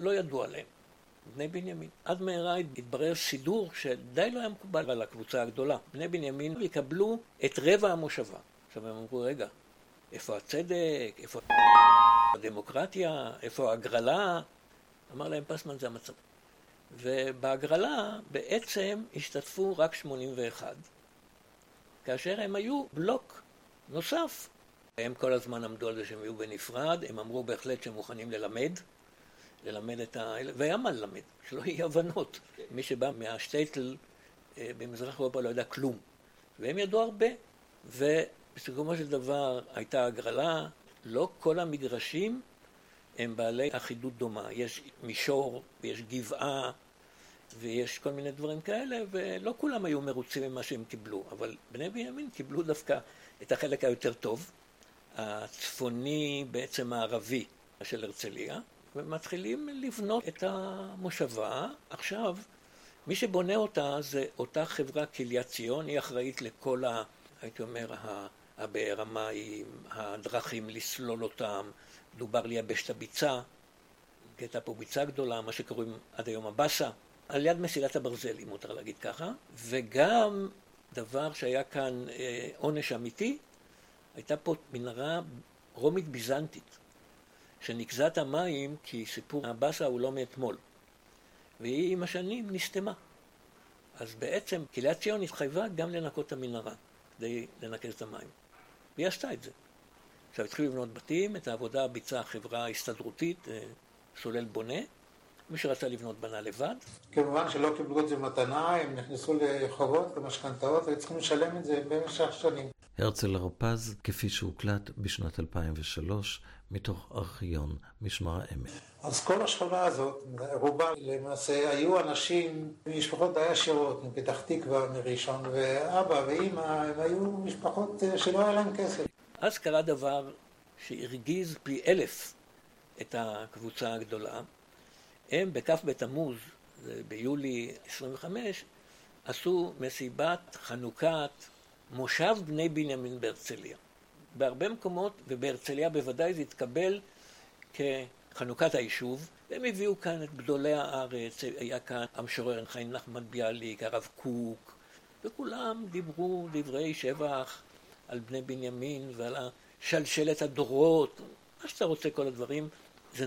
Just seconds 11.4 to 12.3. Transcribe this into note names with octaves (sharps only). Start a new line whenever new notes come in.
G#5
A#5
C6
D#6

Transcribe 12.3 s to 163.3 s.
הדמוקרטיה? איפה ההגרלה? אמר להם פסמן, זה המצב. ובהגרלה בעצם השתתפו רק 81, כאשר הם היו בלוק נוסף. הם כל הזמן עמדו על זה שהם יהיו בנפרד, הם אמרו בהחלט שהם מוכנים ללמד, ללמד את ה... והיה מה ללמד, שלא יהיו הבנות. מי שבא מהשטייטל אה, במזרח אירופה לא יודע כלום. והם ידעו הרבה, ובסיכומו של דבר הייתה הגרלה, לא כל המגרשים הם בעלי אחידות דומה. יש מישור ויש גבעה ויש כל מיני דברים כאלה, ולא כולם היו מרוצים ממה שהם קיבלו, אבל בני בנימין קיבלו דווקא את החלק היותר טוב, הצפוני בעצם הערבי של הרצליה, ומתחילים לבנות את המושבה. עכשיו, מי שבונה אותה זה אותה חברה כליית ציון, היא אחראית לכל ה... הייתי אומר, הבאר המים, הדרכים לסלול אותם, דובר לייבש הביצה, כי הייתה פה ביצה גדולה, מה שקוראים עד היום הבאסה, על יד מסילת הברזל, אם מותר להגיד ככה, וגם דבר שהיה כאן אה, עונש אמיתי, הייתה פה מנהרה רומית ביזנטית. שנקזת המים, כי סיפור הבאסה הוא לא מאתמול. והיא עם השנים נסתמה. אז בעצם קהילת ציון התחייבה גם לנקות את המנהרה, כדי לנקז את המים. והיא עשתה את זה. עכשיו התחילו לבנות בתים, את העבודה ביצעה חברה הסתדרותית, אה, סולל בונה. מי שרצה לבנות בנה לבד. כמובן שלא קיבלו את זה מתנה, הם נכנסו לחובות, למשכנתאות, והיו צריכים לשלם את זה במשך שנים. הרצל הרפז, כפי שהוקלט בשנת 2003, מתוך ארכיון משמר העמק. אז כל השכונה הזאת, רובה למעשה היו אנשים ממשפחות די עשירות, מפתח תקווה, מראשון, ואבא ואימא, הם היו משפחות אה, שלא היה להם כסף. אז קרה דבר שהרגיז פי אלף את הקבוצה הגדולה. הם בכ' בתמוז, ביולי 25, עשו מסיבת חנוכת מושב בני בנימין בהרצליה. בהרבה מקומות, ובהרצליה בוודאי זה התקבל כחנוכת היישוב, והם הביאו כאן את גדולי הארץ, היה כאן המשורר חיים נחמן ביאליק, הרב קוק, וכולם דיברו דברי שבח על בני בנימין ועל שלשלת הדורות, מה שאתה רוצה, כל הדברים. זה